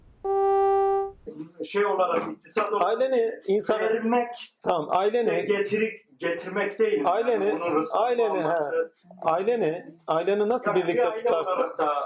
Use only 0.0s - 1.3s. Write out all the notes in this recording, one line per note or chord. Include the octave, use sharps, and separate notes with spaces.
G4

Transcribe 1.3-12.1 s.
e, şey olarak iktisat olarak Aileni insanı vermek tamam aileni getirik getirmek değil. Aileni- Yani aileni, olması. aileni aileni nasıl Yani bir birlikte aile tutarsın? olarak da